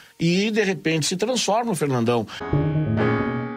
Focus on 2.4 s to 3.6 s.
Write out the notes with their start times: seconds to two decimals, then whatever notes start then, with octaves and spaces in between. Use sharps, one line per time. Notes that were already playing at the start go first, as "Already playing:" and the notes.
Already playing: E2 G#3 C#4
2.53 D3
2.64 D#3
2.75 D#3
2.86 A2
2.97 D#2 A#2 D#3 G#3 C#4
3.19 B2